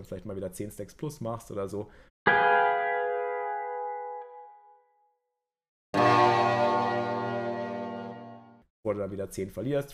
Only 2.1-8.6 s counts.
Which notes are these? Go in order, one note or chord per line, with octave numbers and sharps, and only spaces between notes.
G#4 B4 F5 G5 G#5
G2 A#2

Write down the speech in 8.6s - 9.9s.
bevor du dann wieder 10 verlierst.